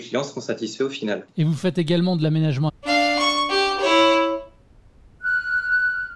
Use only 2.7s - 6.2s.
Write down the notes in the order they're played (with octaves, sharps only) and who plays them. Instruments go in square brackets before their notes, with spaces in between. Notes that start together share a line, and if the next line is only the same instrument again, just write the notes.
[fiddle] D4 F5
C#6
G4
E4 C#5
[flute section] F6 F#6